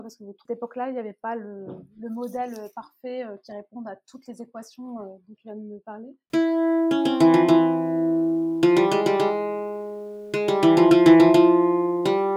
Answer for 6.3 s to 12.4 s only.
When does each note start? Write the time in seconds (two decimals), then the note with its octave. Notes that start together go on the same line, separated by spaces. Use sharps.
6.33 E4
6.91 C#4
7.05 C4
7.20 E3
7.34 F3
7.48 E3
8.63 F3
8.77 G3
8.92 G#3
9.06 G3
9.20 G#3
10.34 G#3
10.48 G3
10.63 E3
10.77 F3
10.91 F3
11.06 E3
11.20 F3
11.34 F3
12.05 G3